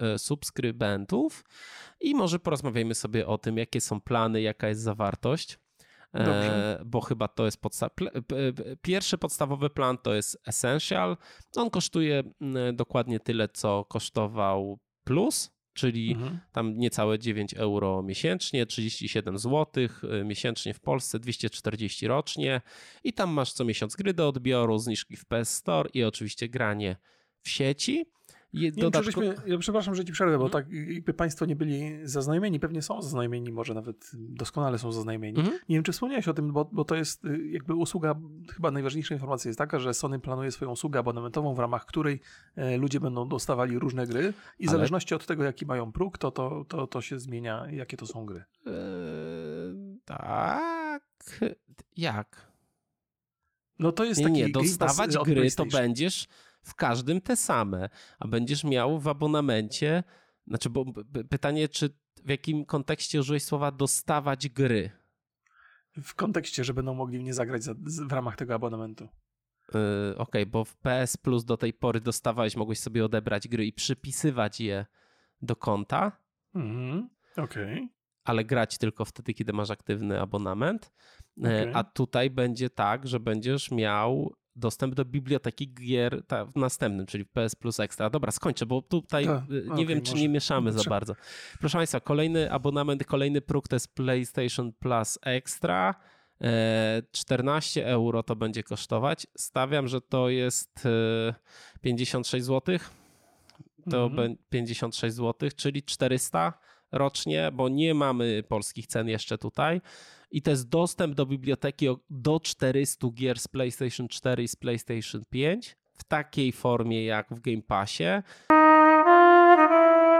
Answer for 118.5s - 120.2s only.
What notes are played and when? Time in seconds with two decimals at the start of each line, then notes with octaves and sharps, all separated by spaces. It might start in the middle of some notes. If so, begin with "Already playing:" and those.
Already playing: D#4
119.04 F4
119.56 D#4
119.68 E4